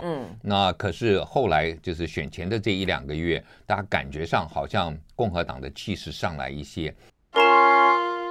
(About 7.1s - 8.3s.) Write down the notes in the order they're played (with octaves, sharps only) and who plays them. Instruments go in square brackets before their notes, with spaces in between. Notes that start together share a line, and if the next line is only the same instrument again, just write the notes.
[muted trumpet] C#4 [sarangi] F4 [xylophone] A#4 A#5 E7 [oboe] C6